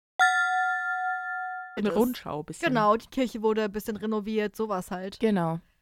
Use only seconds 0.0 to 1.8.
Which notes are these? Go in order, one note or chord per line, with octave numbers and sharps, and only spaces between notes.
F#5 F6 A6